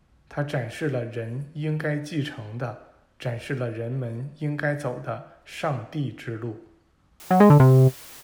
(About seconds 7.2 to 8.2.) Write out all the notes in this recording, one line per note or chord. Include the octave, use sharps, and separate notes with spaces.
F#3
G#3
D3
C3